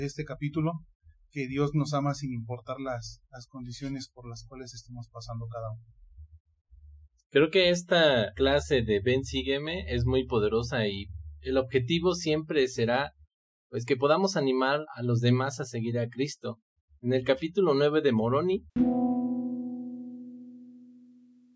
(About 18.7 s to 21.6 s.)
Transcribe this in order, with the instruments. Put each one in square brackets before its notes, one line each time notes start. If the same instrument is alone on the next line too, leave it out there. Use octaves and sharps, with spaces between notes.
[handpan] B3 C4 E4